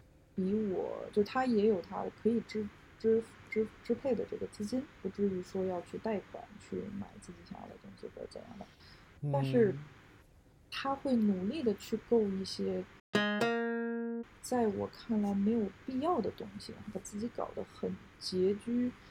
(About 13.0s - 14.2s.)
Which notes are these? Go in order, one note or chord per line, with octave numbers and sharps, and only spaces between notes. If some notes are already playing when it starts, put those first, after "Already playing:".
G#3
A#3